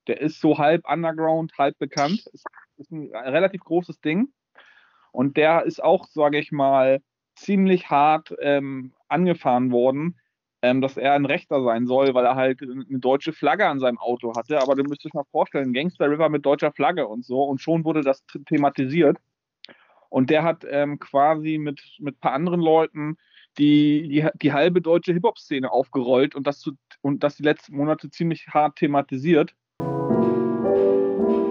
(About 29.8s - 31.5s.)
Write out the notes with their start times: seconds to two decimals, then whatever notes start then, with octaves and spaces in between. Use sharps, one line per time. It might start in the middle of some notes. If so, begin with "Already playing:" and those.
Already playing: C#3 E3 B3
30.09 A#2 F#3 A#3 E4
30.62 G3 C#4 G4 B4 D5
31.17 G3 A#3 E4